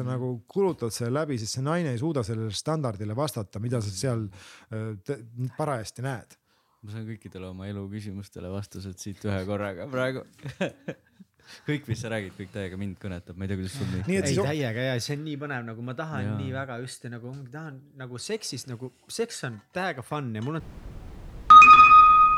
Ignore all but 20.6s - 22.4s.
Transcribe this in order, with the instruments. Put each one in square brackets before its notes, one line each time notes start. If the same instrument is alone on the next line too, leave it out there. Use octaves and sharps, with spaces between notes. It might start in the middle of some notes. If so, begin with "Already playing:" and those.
[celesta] D#6
D#7
D#6